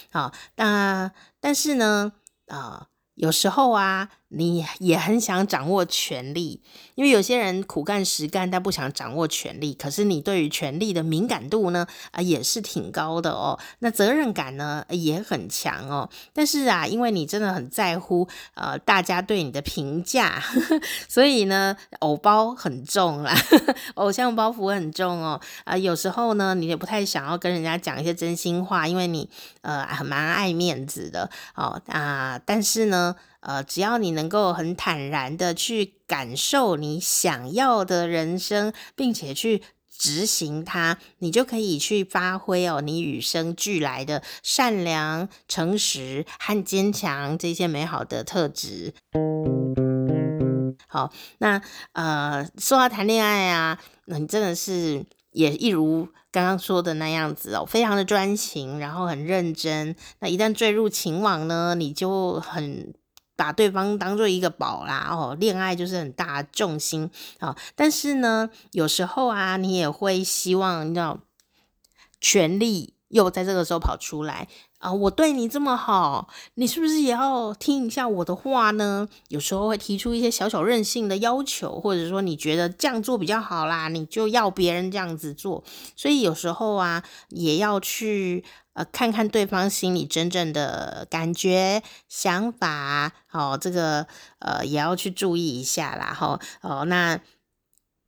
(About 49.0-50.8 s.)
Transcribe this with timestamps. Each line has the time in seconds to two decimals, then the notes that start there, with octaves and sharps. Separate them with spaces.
49.15 D#3
49.46 C3
49.77 C3
50.09 D#3
50.40 C3